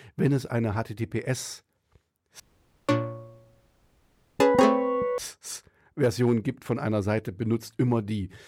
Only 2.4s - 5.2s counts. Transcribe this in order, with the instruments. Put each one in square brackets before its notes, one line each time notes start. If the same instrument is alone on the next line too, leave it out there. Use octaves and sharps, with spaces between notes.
[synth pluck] A#2 D4 [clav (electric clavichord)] C#5
[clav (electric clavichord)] C#4 [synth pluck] G#4 A5 [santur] B4
[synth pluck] A3 G#4 A#5 [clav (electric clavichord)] C4 [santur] C#5